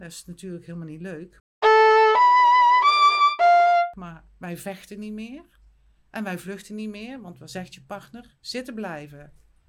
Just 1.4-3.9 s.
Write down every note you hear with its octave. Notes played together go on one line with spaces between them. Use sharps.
A4
B5
D6
F5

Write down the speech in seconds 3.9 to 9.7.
Maar wij vechten niet meer. En wij vluchten niet meer. Want wat zegt je partner? Zitten blijven.